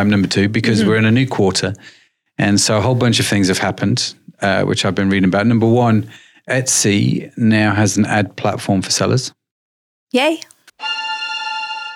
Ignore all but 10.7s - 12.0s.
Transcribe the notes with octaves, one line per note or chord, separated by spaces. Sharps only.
A5 F6